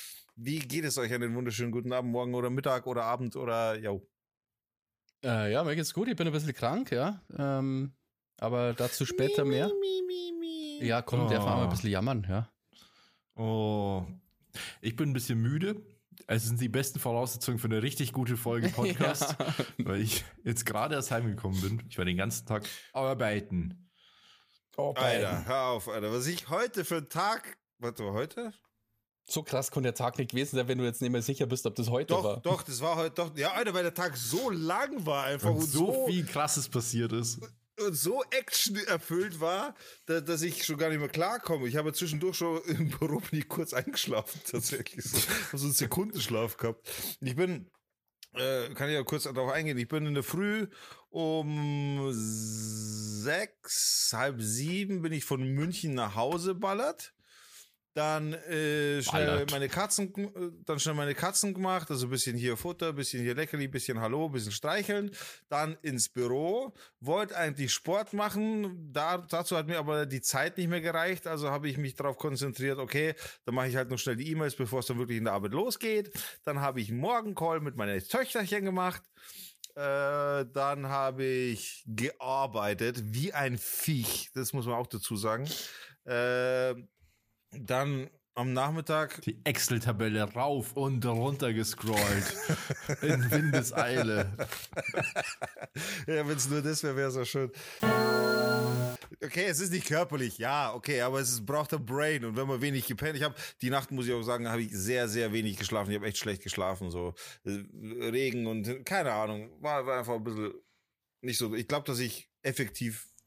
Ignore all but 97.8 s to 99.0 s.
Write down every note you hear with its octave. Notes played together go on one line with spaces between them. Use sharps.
B2 A3 F6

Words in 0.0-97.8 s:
Wie geht es euch einen wunderschönen guten Abend, Morgen oder Mittag oder Abend oder jo? äh, ja, mir geht's gut. Ich bin ein bisschen krank, ja. Ähm, aber dazu später mehr. Mi, mi, mi. Ja, komm, Oh. darf man mal ein bisschen jammern, ja. Oh, ich bin ein bisschen müde. Es sind die besten Voraussetzungen für eine richtig gute Folge Podcast, weil ich jetzt gerade erst heimgekommen bin. Ich war den ganzen Tag arbeiten. Alter, hör auf, Alter. Was ich heute für einen Tag. Warte mal, heute? So krass konnte der Tag nicht gewesen sein, wenn du jetzt nicht mehr sicher bist, ob das heute Doch, war. doch, das war heute doch. Ja, Alter, weil der Tag so lang war einfach Und und, so so, viel krasses passiert ist. So Action erfüllt war, da, dass ich schon gar nicht mehr klarkomme. Ich habe zwischendurch schon im Büro nie kurz eingeschlafen, tatsächlich. So, so einen Sekundenschlaf gehabt. Ich bin, äh, kann ich ja kurz darauf eingehen. Ich bin in der Früh um sechs, halb sieben bin ich von München nach Hause ballert. Dann äh, schnell Ballert. meine Katzen, dann schnell meine Katzen gemacht, also ein bisschen hier Futter, bisschen hier Leckerli, bisschen Hallo, bisschen streicheln. Dann ins Büro, wollte eigentlich Sport machen, da, dazu hat mir aber die Zeit nicht mehr gereicht, also habe ich mich darauf konzentriert, okay, dann mache ich halt noch schnell die E-Mails, bevor es dann wirklich in der Arbeit losgeht. Dann habe ich einen Morgencall mit meiner Töchterchen gemacht. Äh, dann habe ich gearbeitet wie ein Viech, das muss man auch dazu sagen. Äh, dann am Nachmittag Die Excel-Tabelle rauf und runter gescrollt. In Windeseile. Ja, wenn es nur das wäre, wäre es auch schön.